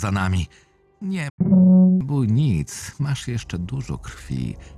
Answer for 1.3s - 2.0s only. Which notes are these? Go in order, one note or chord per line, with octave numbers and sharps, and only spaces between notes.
F#3
G3
F#3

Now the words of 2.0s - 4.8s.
bój nic, masz jeszcze dużo krwi,